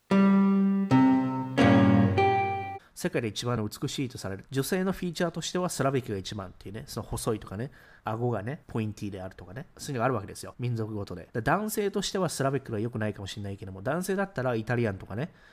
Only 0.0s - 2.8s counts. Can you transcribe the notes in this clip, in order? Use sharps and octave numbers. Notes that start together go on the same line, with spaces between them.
G3
C3
G2 A#2 A#3 C#4
G4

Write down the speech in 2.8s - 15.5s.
世界で一番美しいとされる。女性のフィーチャーとしてはスラビックが一番っていうね、その細いとかね、顎がね、ポインティーであるとかね、そういうのがあるわけですよ。民族ごとで。男性としてはスラビックが良くないかもしれないけども、男性だったらイタリアンとかね、